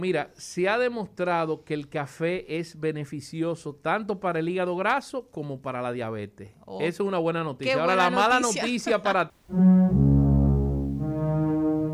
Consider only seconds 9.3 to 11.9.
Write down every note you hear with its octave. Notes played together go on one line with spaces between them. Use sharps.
F#3
C#2
D#3